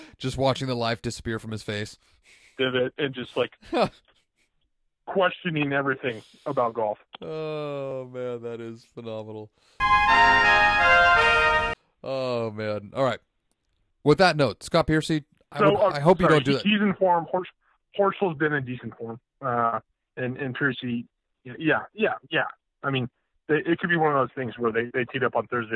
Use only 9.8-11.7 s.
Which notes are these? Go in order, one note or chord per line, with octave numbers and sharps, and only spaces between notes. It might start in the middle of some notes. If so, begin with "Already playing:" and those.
Already playing: G#5 C6
G#3 C4 F4 F5 A#5
D#5 G#5
C5 F5
A#4 D#5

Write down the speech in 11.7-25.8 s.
Oh man. All right. With that note, Scott Piercy, I, So would- uh, I hope you don't do that. He's in form. Horse Horschel's been in decent form. Uh, and and Piercy, yeah, yeah, yeah. I mean, they, it could be one of those things where they they teed up on Thursday